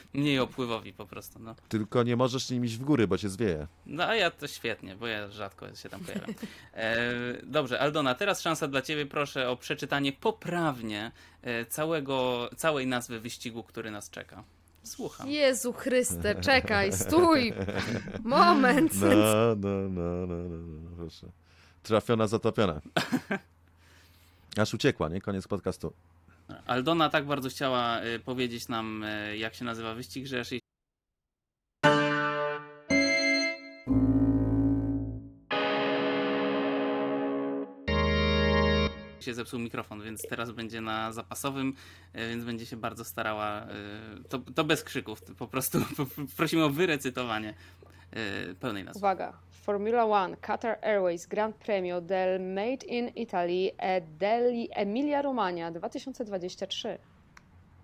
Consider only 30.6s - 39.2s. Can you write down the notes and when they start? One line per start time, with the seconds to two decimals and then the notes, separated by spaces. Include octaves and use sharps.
31.83 D3 D4 A4 D5 G6 F#7
32.90 C#4 E4 C7
33.88 A1 C4 C#4
35.52 C#4 G#4 B4 D#5 G#5
37.88 D#2 G#3 A#4 C#5 C6 A#6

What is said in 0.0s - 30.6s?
mniej opływowi po prostu. No. Tylko nie możesz nim iść w góry, bo cię zwieje. No a ja to świetnie, bo ja rzadko się tam pojawiam. E, dobrze, Aldona, teraz szansa dla ciebie. Proszę o przeczytanie poprawnie e, całego, całej nazwy wyścigu, który nas czeka. Słucham. Jezu Chryste, czekaj, stój! Moment! No, no, no, no, no, no proszę. trafiona, zatopiona. Aż uciekła, nie? Koniec podcastu. Aldona tak bardzo chciała y, powiedzieć nam, y, jak się nazywa wyścig, że aż jej